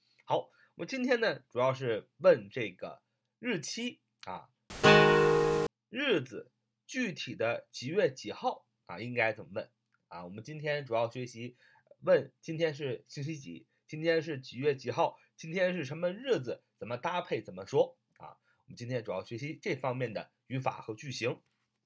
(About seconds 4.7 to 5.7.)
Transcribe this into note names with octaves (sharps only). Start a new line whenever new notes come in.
D#3 G#3 F#4 A#4 G#5 A5